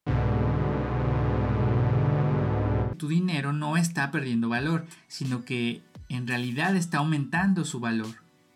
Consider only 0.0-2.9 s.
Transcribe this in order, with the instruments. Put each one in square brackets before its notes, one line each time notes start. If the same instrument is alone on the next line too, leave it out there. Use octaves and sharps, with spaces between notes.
[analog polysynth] C2 G#2 B2 D3